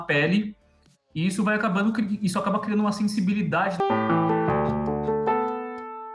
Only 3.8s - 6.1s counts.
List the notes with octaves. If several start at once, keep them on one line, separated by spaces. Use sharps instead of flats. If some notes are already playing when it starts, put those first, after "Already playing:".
Already playing: G4
A2
E3
A3
D2
D2
D3
A3
B3 A4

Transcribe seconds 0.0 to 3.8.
pele, e isso vai acabando, isso acaba criando uma sensibilidade